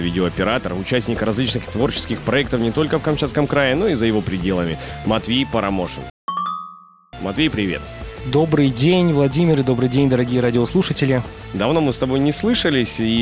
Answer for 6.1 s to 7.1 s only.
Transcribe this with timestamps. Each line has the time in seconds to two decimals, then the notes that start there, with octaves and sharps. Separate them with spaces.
6.28 C#6
6.37 D6
6.46 D#6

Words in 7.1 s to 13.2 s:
Матвей, привет! Добрый день, Владимир, и добрый день, дорогие радиослушатели. Давно мы с тобой не слышались, и